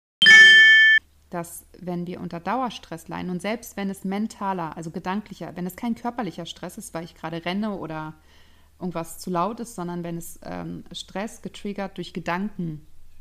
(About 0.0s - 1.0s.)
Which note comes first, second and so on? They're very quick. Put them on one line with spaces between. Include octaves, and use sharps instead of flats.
G7 A6 C#7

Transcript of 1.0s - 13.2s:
dass wenn wir unter Dauerstress leiden und selbst wenn es mentaler, also gedanklicher, wenn es kein körperlicher Stress ist, weil ich gerade renne oder irgendwas zu laut ist, sondern wenn es ähm, Stress getriggert durch Gedanken